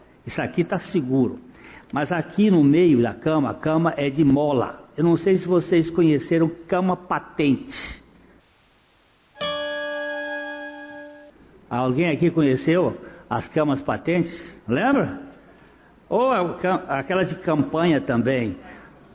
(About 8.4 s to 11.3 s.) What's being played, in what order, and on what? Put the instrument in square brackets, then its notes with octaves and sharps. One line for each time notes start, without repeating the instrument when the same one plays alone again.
[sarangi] D4 [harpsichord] D5 C#6 [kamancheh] G#5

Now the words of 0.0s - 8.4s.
Isso aqui está seguro. Mas aqui no meio da cama, a cama é de mola. Eu não sei se vocês conheceram cama patente.